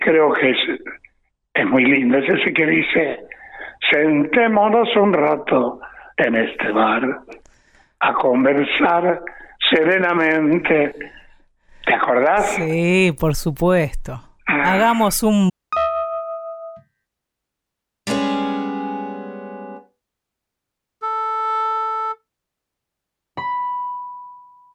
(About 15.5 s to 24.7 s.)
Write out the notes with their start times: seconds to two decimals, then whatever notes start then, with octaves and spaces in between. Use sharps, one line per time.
15.73 E5 D#6
18.07 G3 G#3 B3 C#4 G#4
21.02 A4
23.37 B5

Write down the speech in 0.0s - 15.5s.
creo que es, es muy lindo. Es ese que dice, sentémonos un rato en este bar a conversar serenamente. ¿Te acordás? Sí, por supuesto. Ah. Hagamos un